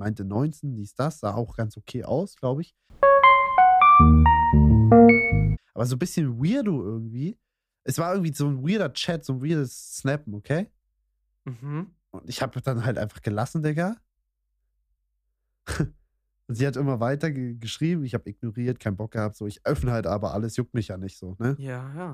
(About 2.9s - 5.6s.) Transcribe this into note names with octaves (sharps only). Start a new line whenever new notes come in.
C#5
C6
F#5
D6
D#2
A#5
D2
A2
A#3
C#7
G#1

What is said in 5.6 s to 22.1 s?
Aber so ein bisschen weirdo irgendwie. Es war irgendwie so ein weirder Chat, so ein weirdes Snappen, okay? Mhm. Und ich habe dann halt einfach gelassen, Digga. Und sie hat immer weiter ge geschrieben. Ich habe ignoriert, keinen Bock gehabt. So, ich öffne halt aber alles, juckt mich ja nicht so, ne? Ja, ja.